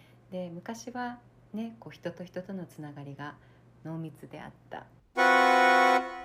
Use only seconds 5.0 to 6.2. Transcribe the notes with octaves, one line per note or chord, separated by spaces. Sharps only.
C4 F4 F#4 B4 F#5 C#6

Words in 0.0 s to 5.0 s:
で昔はねこう人と人とのつながりが濃密であった。